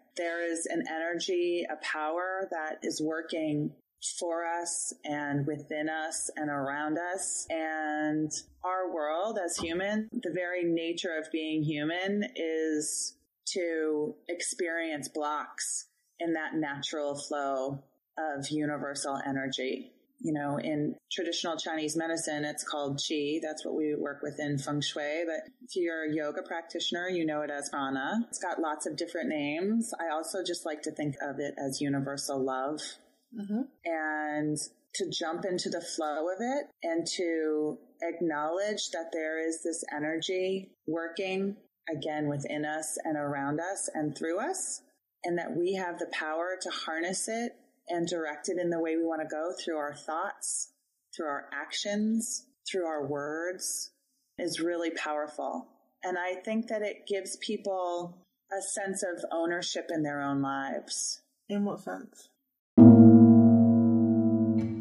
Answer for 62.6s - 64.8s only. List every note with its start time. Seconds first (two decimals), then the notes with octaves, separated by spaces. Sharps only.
62.78 A2 A#3